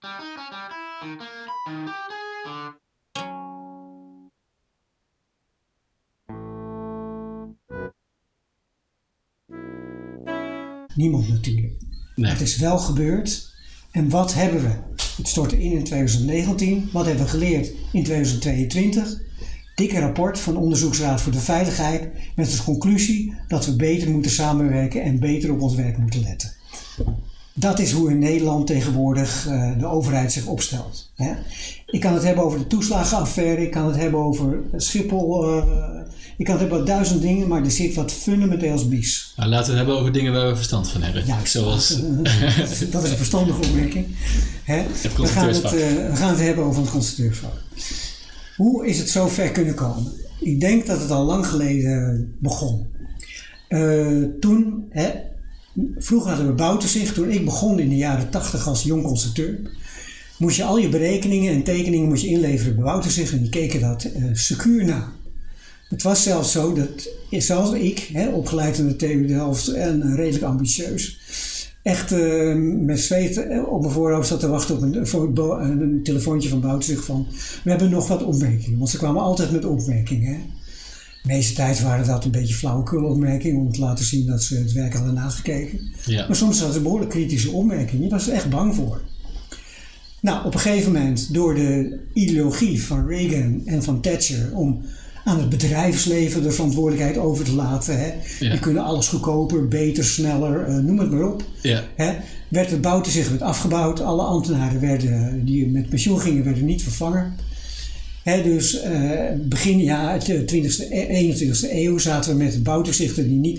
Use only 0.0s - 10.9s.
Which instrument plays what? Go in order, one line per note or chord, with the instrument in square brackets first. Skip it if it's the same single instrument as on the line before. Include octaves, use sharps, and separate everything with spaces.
[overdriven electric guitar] G3
D#4
C#4
G3
E4
D#3
A#3
B5
D#3
G4
G#4
D3
[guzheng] F#3 C#4
[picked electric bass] A1 A2 [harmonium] A3
[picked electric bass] F1 B1 [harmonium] F#2 B4
[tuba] B1 [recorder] E4
[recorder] C#4 [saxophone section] E4